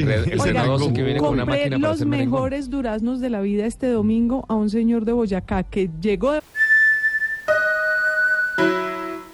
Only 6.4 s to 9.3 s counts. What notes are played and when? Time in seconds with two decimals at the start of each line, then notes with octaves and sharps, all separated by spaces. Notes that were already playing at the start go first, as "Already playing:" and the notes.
6.56 A6
7.48 D#5 F#6
8.58 F#3 E4